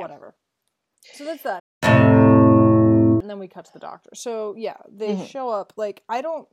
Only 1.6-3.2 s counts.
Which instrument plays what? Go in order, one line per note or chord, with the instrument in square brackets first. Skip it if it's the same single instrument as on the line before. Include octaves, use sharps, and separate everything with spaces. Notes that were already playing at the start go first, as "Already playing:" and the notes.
[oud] F2 A2 C3